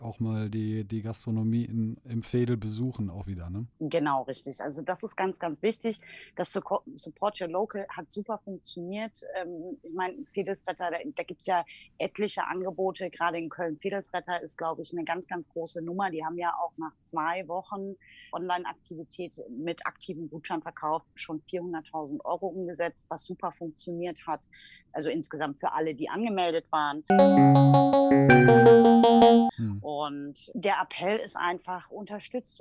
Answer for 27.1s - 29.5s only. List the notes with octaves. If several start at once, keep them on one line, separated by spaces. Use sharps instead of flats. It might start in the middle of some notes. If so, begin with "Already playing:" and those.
Already playing: G3 F#5
C#4
C#3
C#4
C#4
C#4
C#3
B2 G5
A#3
A#3
A#3
A#3
A#3